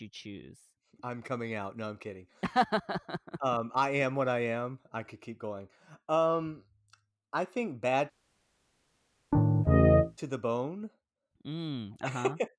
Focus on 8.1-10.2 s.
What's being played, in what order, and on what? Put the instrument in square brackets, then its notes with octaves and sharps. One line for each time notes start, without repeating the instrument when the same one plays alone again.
[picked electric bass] A2 D#3 D4
[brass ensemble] A1 D#5 [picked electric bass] E2 C#3